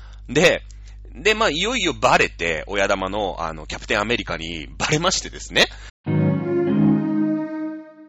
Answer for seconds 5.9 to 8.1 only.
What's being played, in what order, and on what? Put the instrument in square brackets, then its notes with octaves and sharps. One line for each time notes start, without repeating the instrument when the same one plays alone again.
[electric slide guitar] G#2 D#3 F#3 B3 D#4 [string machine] C#4
[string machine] F4
[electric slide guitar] D#3 G#3 C#4 [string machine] D#4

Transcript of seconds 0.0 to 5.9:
で、で、まあ、いよいよバレて、親玉の、あの、キャプテンアメリカにバレましてですね。